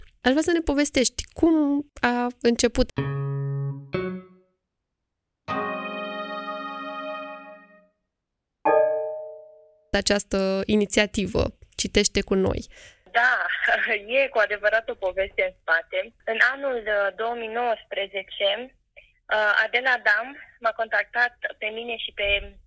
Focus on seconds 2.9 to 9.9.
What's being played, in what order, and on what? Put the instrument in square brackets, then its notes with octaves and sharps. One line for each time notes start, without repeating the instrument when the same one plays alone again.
[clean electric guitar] C#3
F#3
[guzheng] F#3 G#3 C4 [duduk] C#4 [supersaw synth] D#5
[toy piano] A4 D5 D#5 G5 A5